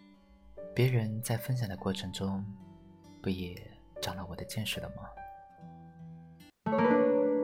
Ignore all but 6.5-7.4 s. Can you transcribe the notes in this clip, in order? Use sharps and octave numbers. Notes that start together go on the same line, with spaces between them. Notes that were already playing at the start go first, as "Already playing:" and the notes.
A3
C#5
A#3
B4
D4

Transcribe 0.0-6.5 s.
别人在分享的过程中，不也长了我的见识了吗？